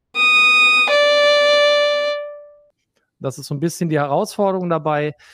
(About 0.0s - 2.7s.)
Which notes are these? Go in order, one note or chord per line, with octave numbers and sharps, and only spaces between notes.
D#6
D5